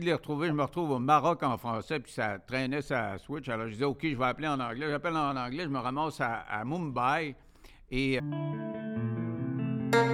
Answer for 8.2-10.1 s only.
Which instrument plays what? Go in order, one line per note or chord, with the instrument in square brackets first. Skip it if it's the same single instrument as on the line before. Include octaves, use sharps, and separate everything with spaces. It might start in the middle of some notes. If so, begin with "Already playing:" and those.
Already playing: [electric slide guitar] D3
E4
A3
A3
A#2
E3
C3
A3
C3
[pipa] A#3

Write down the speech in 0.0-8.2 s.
de les retrouver. Je me retrouve au Maroc en français, puis ça traînait sa switch. Alors, je disais, OK, je vais appeler en anglais. J'appelle en anglais, je me ramasse à, à Mumbai. Et